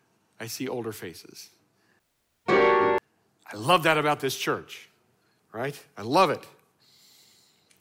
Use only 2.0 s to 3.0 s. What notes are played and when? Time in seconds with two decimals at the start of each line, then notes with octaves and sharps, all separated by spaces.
2.48 D4 F#4 G4 A#4 C#5